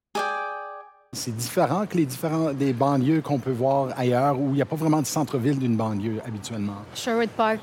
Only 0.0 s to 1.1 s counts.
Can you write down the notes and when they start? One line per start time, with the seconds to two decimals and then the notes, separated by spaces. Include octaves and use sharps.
0.15 G#4 D5 G5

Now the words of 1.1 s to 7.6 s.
C'est différent que les différents des banlieues qu'on peut voir ailleurs où il n'y a pas vraiment de centre-ville d'une banlieue habituellement. Sherwood Park.